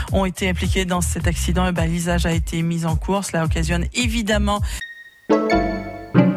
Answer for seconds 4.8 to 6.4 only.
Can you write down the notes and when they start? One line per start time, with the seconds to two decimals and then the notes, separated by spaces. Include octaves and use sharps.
4.81 A#6
5.29 A3 D#4 A4 B4 C#5 E5
5.50 G1 G2 E4 F5 A6 C#7
6.14 C3 D#3 F3 F#3 C#4 D4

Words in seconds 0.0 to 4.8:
ont été impliqués dans cet accident. Un balisage a été mis en cours. Cela occasionne évidemment